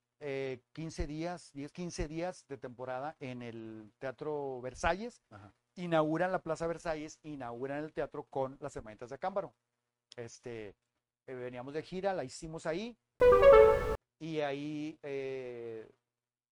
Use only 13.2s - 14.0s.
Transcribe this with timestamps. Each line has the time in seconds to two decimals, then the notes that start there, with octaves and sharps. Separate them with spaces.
13.21 B4
13.32 G4
13.42 C#5
13.52 A4